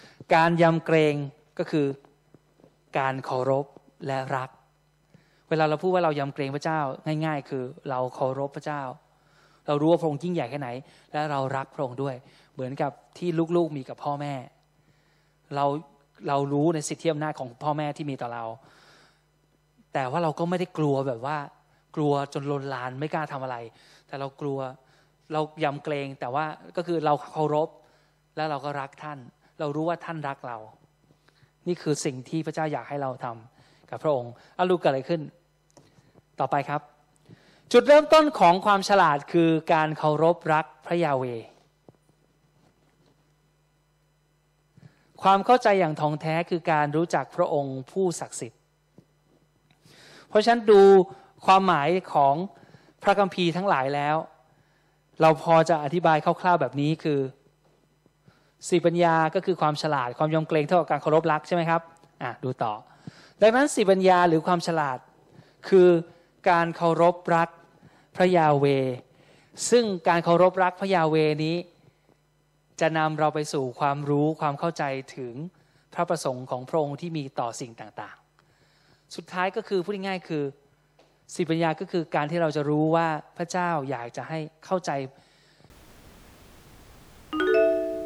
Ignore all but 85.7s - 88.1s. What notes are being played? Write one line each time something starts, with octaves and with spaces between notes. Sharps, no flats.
D#4
F#4
A4
E5